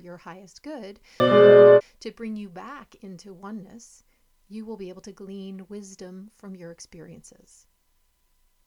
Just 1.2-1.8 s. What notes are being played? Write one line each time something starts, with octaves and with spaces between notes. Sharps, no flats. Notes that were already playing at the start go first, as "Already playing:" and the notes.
Already playing: B2 C5 D5
G#3